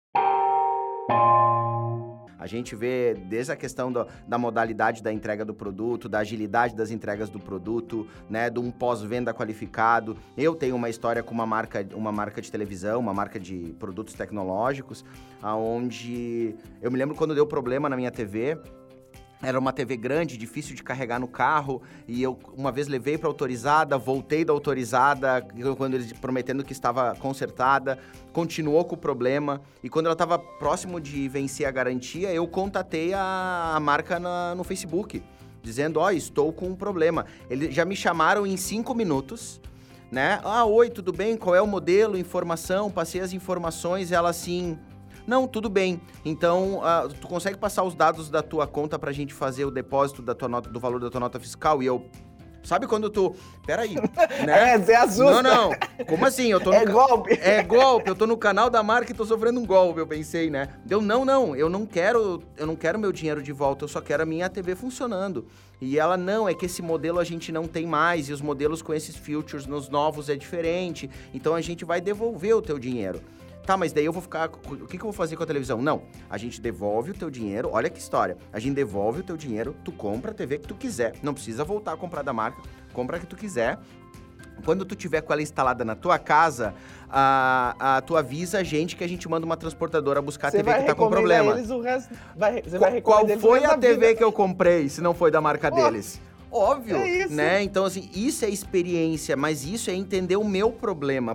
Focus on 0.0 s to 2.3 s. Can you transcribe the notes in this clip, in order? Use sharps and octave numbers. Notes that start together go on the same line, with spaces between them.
G4 A4 A#4 C5 G5
A#2 F4 D5 D#5 G#5 C6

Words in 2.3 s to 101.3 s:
A gente vê desde a questão do, da modalidade da entrega do produto, da agilidade das entregas do produto, né, de um pós-venda qualificado. Eu tenho uma história com uma marca, uma marca de televisão, uma marca de produtos tecnológicos, aonde eu me lembro quando deu problema na minha TV, era uma TV grande, difícil de carregar no carro, e eu uma vez levei para autorizada, voltei da autorizada, quando eles prometendo que estava consertada, continuou com o problema, e quando ela estava próximo de vencer a garantia, eu contatei a, a marca na, no Facebook, dizendo, ó, oh, estou com um problema. Eles já me chamaram em cinco minutos, né? Ah, oi, tudo bem? Qual é o modelo, informação? Passei as informações, ela assim, não, tudo bem. Então, uh, tu consegue passar os dados da tua conta pra gente fazer o depósito da tua nota, do valor da tua nota fiscal? E eu. Sabe quando tu. Peraí. Né? É, você assusta. Não, não. Como assim? Eu tô no é golpe. É golpe. Eu tô no canal da marca e tô sofrendo um golpe, eu pensei, né? Deu, não, não. Eu não quero. Eu não quero meu dinheiro de volta. Eu só quero a minha TV funcionando. E ela, não, é que esse modelo a gente não tem mais. E os modelos com esses filtros nos novos é diferente. Então a gente vai devolver o teu dinheiro. Tá, mas daí eu vou ficar. O que, que eu vou fazer com a televisão? Não. A gente devolve o teu dinheiro. Olha que história. A gente devolve o teu dinheiro, tu compra a TV que tu quiser. Não precisa voltar a comprar da marca. Compra a que tu quiser. Quando tu tiver com ela instalada na tua casa, a, a, tu avisa a gente que a gente manda uma transportadora buscar a TV que tá com problema. Eles o resto, vai, vai Qual foi a TV vida. que eu comprei, se não foi da marca oh. deles? Óbvio, é né? Então, assim, isso é experiência, mas isso é entender o meu problema.